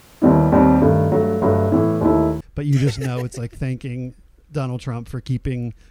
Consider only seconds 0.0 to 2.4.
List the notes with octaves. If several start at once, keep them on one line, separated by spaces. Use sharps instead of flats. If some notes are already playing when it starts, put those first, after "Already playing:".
D#2 D#3 G3 B3 E4
D#2 D#3 G3 C4
G2 D#3 A3
G2 F#3 A3
G1 G2 F#3 A3
A2 E3 B3 E4
D#2 D#3 A3 E4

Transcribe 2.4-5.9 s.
But you just know it's like thanking Donald Trump for keeping